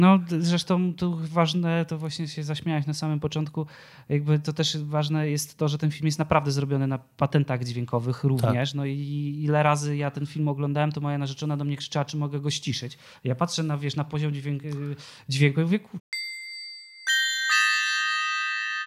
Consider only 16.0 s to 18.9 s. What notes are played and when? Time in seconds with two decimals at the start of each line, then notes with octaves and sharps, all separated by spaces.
16.13 C7
17.07 G6 A#6 G7
17.50 D#6 A6 B6 E7 G7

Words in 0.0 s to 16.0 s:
No zresztą tu ważne, to właśnie się zaśmiałeś na samym początku, jakby to też ważne jest to, że ten film jest naprawdę zrobiony na patentach dźwiękowych również, tak. no i ile razy ja ten film oglądałem, to moja narzeczona do mnie krzyczała, czy mogę go ściszyć. Ja patrzę na, wiesz, na poziom dźwięk, y, dźwięku i mówię,